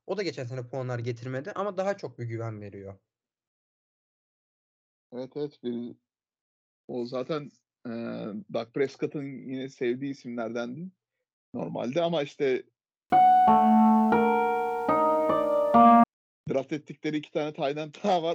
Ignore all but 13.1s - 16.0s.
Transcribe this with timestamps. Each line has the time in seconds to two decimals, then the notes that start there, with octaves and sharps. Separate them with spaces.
13.12 F#5
13.47 A3
14.12 A#4
14.88 D#4
15.29 D5
15.74 A#3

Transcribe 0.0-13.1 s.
O da geçen sene puanlar getirmedi ama daha çok bir güven veriyor. Evet evet. Bir, o zaten e, Dak Prescott'ın yine sevdiği isimlerdendi normalde ama işte